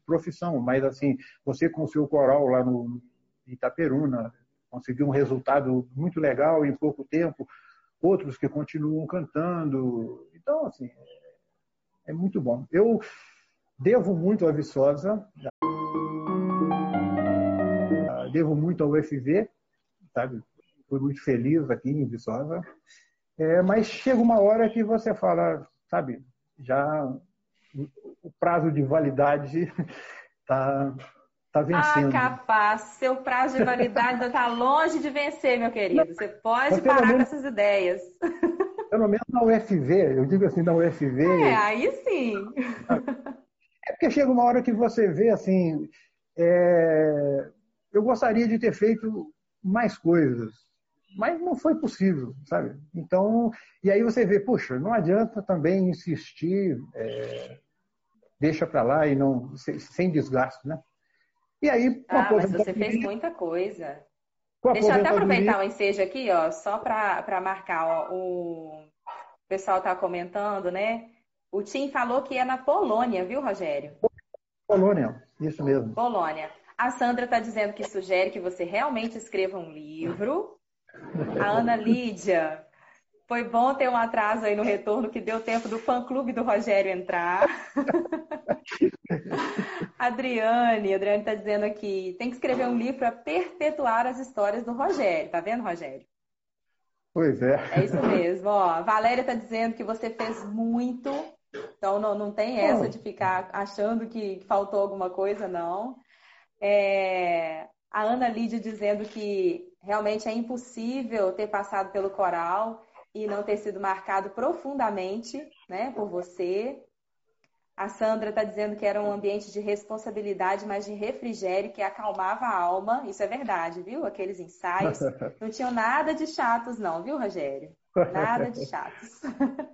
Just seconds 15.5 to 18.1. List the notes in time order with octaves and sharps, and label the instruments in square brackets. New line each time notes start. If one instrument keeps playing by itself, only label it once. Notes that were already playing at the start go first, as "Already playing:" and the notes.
[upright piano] D#3 C6
D#3 C#6
F#3 C#6
C#6
D#3
G5
G2 F5
D#5
G2 E5
F#3 D#5
D#5
D#3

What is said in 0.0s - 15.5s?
profissão, mas assim, você com o seu coral lá no, Itaperuna, conseguiu um resultado muito legal em pouco tempo, outros que continuam cantando. Então, assim, é, muito bom. Eu devo muito à Viçosa,